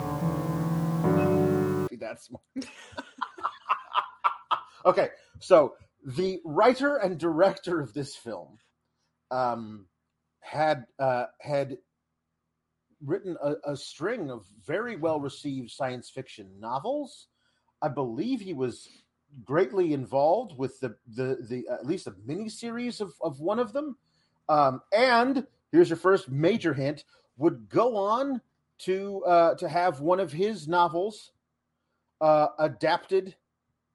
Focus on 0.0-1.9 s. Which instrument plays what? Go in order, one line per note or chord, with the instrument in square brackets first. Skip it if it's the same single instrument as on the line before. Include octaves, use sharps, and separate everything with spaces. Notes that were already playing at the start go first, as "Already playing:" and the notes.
Already playing: [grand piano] E1 D#2 D3
[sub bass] E3
[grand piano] G2 D3 F#3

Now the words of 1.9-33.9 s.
be that smart. okay, so the writer and director of this film um, had uh, had written a, a string of very well received science fiction novels. I believe he was greatly involved with the the the at least a mini series of of one of them. Um, and here's your first major hint: would go on to uh, to have one of his novels uh, adapted